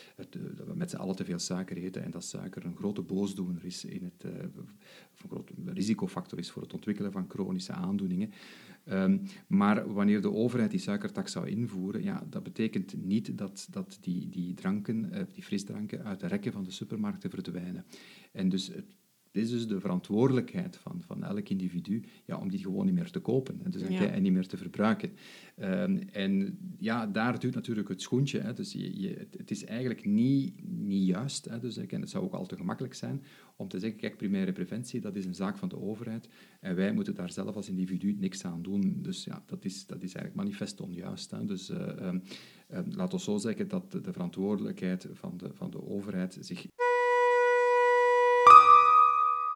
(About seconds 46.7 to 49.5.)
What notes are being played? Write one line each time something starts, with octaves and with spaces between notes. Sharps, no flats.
B4
D6 D#6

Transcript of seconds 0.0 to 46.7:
dat we met z'n allen te veel suiker eten en dat suiker een grote boosdoener is, in het, of een grote risicofactor is voor het ontwikkelen van chronische aandoeningen. Um, maar wanneer de overheid die suikertax zou invoeren, ja, dat betekent niet dat, dat die, die dranken die frisdranken uit de rekken van de supermarkten verdwijnen. En dus het dit is dus de verantwoordelijkheid van, van elk individu ja, om die gewoon niet meer te kopen en, dus ja. en niet meer te verbruiken. Um, en ja, daar duurt natuurlijk het schoentje. Hè. Dus je, je, het, het, is eigenlijk niet, niet juist. Hè. Dus, en het zou ook al te gemakkelijk zijn om te zeggen, kijk, primaire preventie, dat is een zaak van de overheid en wij moeten daar zelf als individu niks aan doen. Dus ja, dat is, dat is eigenlijk manifest onjuist. Hè. Dus uh, um, um, laten we zo zeggen dat de, de, verantwoordelijkheid van de, van de overheid zich,